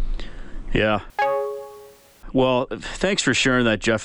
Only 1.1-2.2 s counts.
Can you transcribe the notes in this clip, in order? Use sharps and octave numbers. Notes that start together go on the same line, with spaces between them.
G#4 C#5